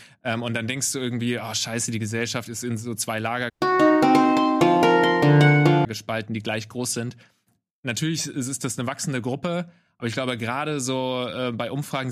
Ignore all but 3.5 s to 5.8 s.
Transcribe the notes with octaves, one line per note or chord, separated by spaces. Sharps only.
F#4
D#4
C4
C5
C6
F3
A#4
C6
D3
F#5
F3